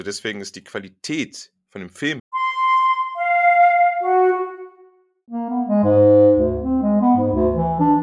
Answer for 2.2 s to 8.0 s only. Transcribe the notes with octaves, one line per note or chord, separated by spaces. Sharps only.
C6
F5
F#4
A#3
B3
G#3
G#2
D2
C4
G#3
B3
G#2
D2
E3
D4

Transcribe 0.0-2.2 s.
deswegen ist die Qualität von dem Film